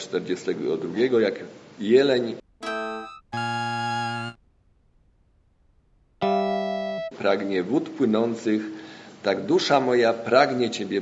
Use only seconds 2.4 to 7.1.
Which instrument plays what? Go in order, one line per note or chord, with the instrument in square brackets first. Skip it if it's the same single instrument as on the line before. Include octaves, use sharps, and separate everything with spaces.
[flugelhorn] A3 [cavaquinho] E4 G5 [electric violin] D#6 E6
[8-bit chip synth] A#2 F6 [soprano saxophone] G#5
[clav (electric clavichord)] G3 [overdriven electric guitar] E5 [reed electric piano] F5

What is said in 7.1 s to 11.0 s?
pragnie wód płynących Tak dusza moja pragnie Ciebie,